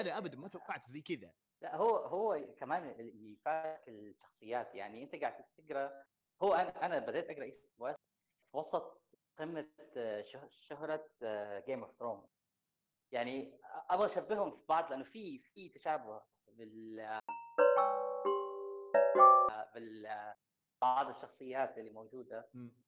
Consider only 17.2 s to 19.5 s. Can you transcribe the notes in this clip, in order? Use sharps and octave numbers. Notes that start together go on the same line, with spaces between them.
A#5
B4 C#5 D5 A#5 C6
G5 G#5 C#6 E6
G4 C6
B4 C#5 D5 E5 G#5 A#5
F#4 C5 D#5 G5 D6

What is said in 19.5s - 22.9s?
بال بعض الشخصيات اللي موجودة.